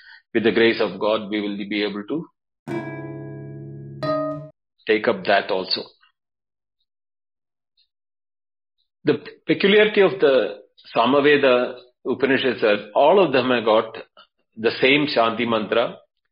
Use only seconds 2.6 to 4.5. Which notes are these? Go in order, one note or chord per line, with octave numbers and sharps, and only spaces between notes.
C#2 G#2 E4
D3 D#5